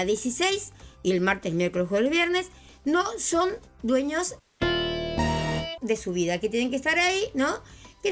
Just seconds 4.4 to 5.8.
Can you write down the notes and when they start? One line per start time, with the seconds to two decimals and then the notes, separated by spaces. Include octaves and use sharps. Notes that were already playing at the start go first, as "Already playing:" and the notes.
4.62 D#1 E4 F4
5.17 D#2 A#5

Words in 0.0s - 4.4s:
16 y el martes, miércoles, jueves, viernes, no son dueños